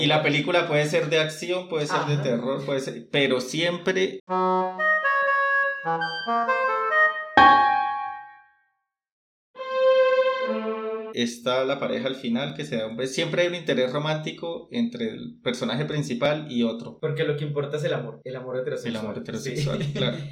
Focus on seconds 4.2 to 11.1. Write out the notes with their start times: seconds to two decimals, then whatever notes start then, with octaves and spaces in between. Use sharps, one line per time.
4.29 F#3
4.79 D#5
5.04 C#5
5.27 C#5
5.85 E3
6.01 G6
6.27 A#3
6.48 C5
6.68 A4
6.91 D#5
7.37 G5 G#5 C#6 G6 G#6 A#6
9.59 C5
10.48 A3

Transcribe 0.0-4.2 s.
Y la película puede ser de acción, puede ser de terror, puede ser, pero siempre